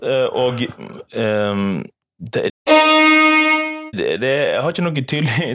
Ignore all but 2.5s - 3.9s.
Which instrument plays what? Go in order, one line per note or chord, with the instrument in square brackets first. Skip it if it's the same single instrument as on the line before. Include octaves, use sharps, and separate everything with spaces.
[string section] D#4